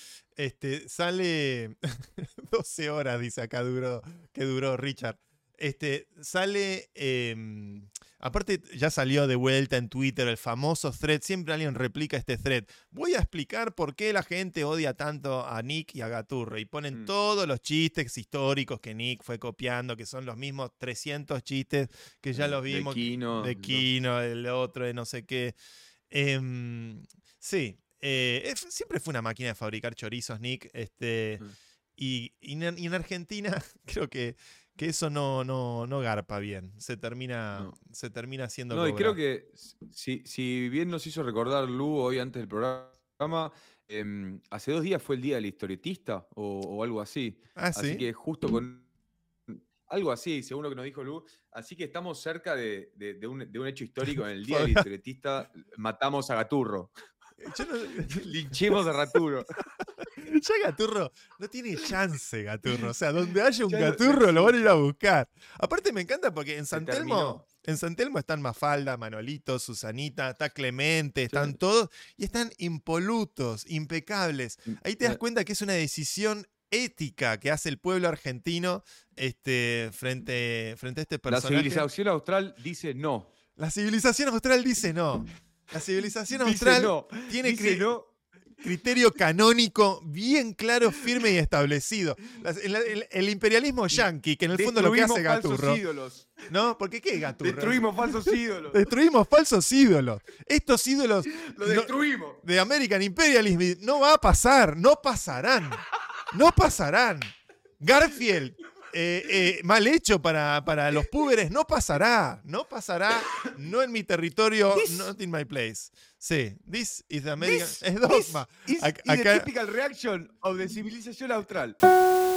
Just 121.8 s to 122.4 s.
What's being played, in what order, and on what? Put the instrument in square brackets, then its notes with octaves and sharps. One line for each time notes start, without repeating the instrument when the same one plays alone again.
[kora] F#4